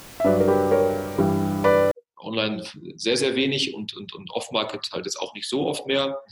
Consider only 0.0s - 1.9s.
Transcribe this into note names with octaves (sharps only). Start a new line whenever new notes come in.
E5
G2 F#3 B4 D5
A#4
G4 B4
A#4 C#5
G2 E3 G3
B4 D5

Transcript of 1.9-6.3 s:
online sehr, sehr wenig und, und, und Off-Market halt jetzt auch nicht so oft mehr.